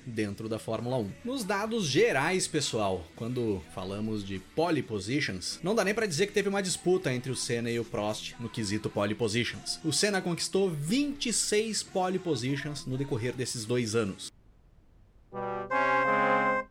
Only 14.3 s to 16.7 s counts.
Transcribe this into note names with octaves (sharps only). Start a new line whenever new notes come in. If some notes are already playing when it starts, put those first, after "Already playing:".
B2 G3
C3 C#4 C5
C#3 G#3 C4